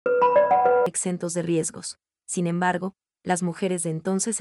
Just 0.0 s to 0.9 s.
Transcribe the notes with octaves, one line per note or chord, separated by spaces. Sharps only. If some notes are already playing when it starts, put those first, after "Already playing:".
B4
B5
D5
F#5
B4